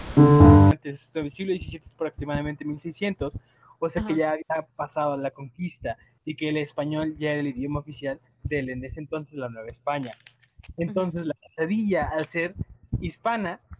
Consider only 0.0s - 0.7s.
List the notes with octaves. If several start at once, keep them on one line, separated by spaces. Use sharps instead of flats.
D3
G2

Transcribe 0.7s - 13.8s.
antes, del siglo XVII es aproximadamente 1600, o sea, que ya había pasado la conquista, y que el español ya era el idioma oficial de en ese entonces la Nueva España. Entonces, la quesadilla, al ser hispana,